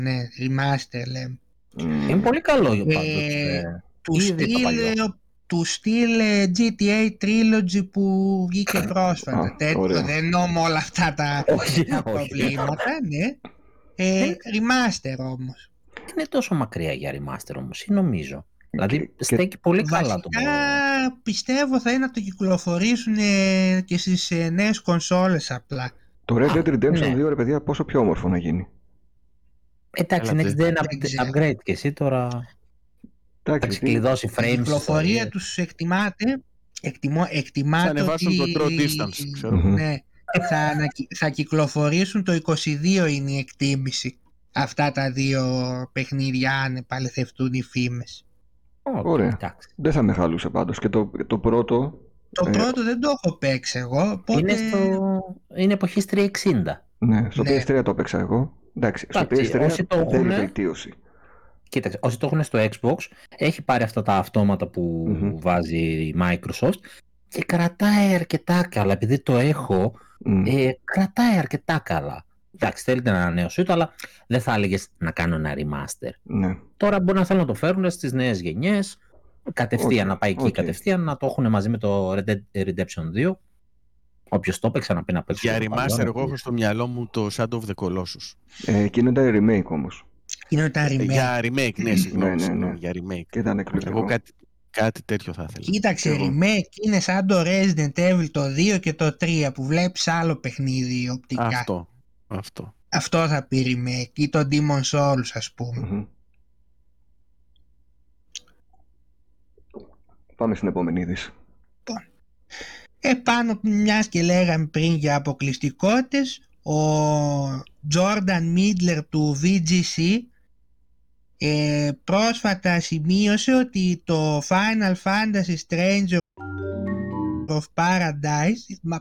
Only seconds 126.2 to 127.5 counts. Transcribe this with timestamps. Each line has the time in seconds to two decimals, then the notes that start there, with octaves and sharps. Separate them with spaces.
126.37 F#2 D4 G5 F6
126.58 G4 A4 D5
126.72 G3 A#3 F4
126.86 B2 G#3 A3 C#6 A#6
127.11 B3 D#4 B4 A5 B5
127.25 E2 D3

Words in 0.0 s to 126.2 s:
ναι, remaster λέμε. Είναι πολύ καλό για πάντως. Ε, ε, του, στυλ, ε, του στυλ GTA Trilogy που βγήκε πρόσφατα. Τέτοιο, δεν εννοώ όλα αυτά τα, προβλήματα, ναι. Ε, remaster όμως. Είναι τόσο μακριά για remaster όμως, ή νομίζω. Δηλαδή στέκει πολύ καλά το πράγμα. πιστεύω θα είναι να το κυκλοφορήσουν και στις νέες κονσόλες απλά. Το Red Dead Redemption 2 ναι. ρε παιδιά πόσο πιο όμορφο να γίνει. Εντάξει, next gen upgrade και εσύ τώρα θα ξεκλειδώσει frames. Η κυκλοφορία τους εκτιμάται, εκτιμώ, εκτιμάται θα ανεβάσουν το draw distance, ξέρω. Ναι, θα, θα κυκλοφορήσουν το 22 είναι η εκτίμηση. Αυτά τα δύο παιχνίδια αν επαληθευτούν οι φήμες. Ωραία. Δεν θα με χαλούσε πάντως. Και το, το πρώτο... Το ε... πρώτο δεν το έχω παίξει εγώ. Οπότε... Είναι, στο... είναι εποχής 360. Ναι, στο ναι. PS3 το παίξα εγώ. Εντάξει, στο PS3 όσοι το έχουν, βελτίωση. Κοίταξε, όσοι το έχουν στο Xbox, έχει πάρει αυτά τα αυτόματα που mm-hmm. βάζει η Microsoft και κρατάει αρκετά καλά. Επειδή το έχω, mm. ε, κρατάει αρκετά καλά. Εντάξει, θέλει την ανανέωσή του, αλλά δεν θα έλεγες να κάνω ένα remaster. Ναι. Τώρα μπορεί να θέλουν να το φέρουν στις νέες γενιές, κατευθείαν okay. να πάει εκεί, okay. κατευθείαν να το έχουν μαζί με το Red Dead Redemption 2. Όποιος το έπαιξε να πει να παίξει. Για remaster, εγώ έχω στο μυαλό μου το Shadow of the Colossus. Ε, εκείνο ήταν remake όμως. Εκείνο ήταν remake. Για remake, ναι, συγγνώμη. Ναι, ναι, ναι. Για remake. Και ήταν εκπληκτικό. Εγώ κάτι, κάτι τέτοιο θα ήθελα. Κοίταξε, εγώ. remake είναι σαν το Resident Evil το 2 και το 3 που βλέπεις άλλο παιχνίδι οπτικά. Αυτό. Αυτό. Αυτό θα πει remake ή το Demon Souls ας πούμε. Mm-hmm. Πάμε στην επόμενη είδηση. Λοιπόν, επάνω μιας και λέγαμε πριν για αποκλειστικότητες, ο Jordan Midler του VGC ε, πρόσφατα σημείωσε ότι το Final Fantasy Stranger